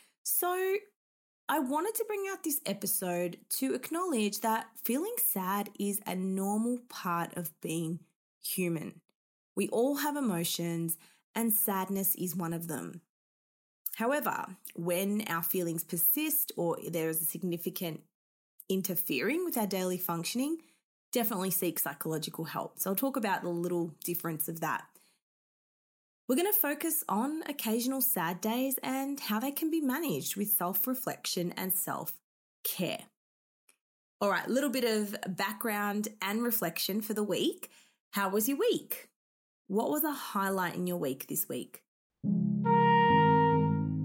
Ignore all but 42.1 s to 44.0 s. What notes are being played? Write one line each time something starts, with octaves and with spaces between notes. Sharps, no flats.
C#3 F3 G#3
C#3 F3 G#3 A#4
G2 D#3 G#3 C4
G2 D#3 G#3 C4